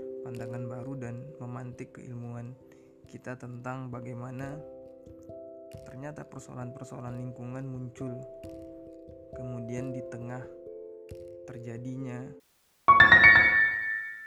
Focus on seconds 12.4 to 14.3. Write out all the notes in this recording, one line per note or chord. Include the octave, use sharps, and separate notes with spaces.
C#6
A6
A#6
C#7
A6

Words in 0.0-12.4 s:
pandangan baru dan memantik keilmuan kita tentang bagaimana ternyata persoalan-persoalan lingkungan muncul kemudian di tengah terjadinya